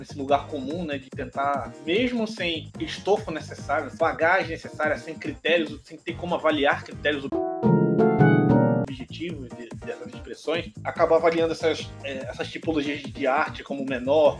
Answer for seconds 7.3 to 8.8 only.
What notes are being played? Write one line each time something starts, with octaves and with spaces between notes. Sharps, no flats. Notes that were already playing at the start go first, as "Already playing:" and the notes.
E4 F#4
C#3 E3 F3 G#3 A3 A#4
A3 F#4 A4 F5
B2 D3 E3 G3 G#4 F#5
B2 G3 A#3 C#4 D4 A#4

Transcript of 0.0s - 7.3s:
nesse lugar comum, né, de tentar, mesmo sem estofo necessário, bagagem necessária, sem critérios, sem ter como avaliar critérios